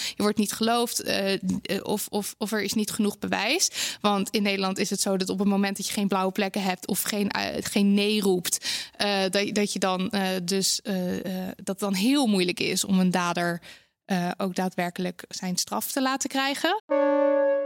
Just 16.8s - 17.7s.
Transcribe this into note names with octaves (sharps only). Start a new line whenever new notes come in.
D4 C#5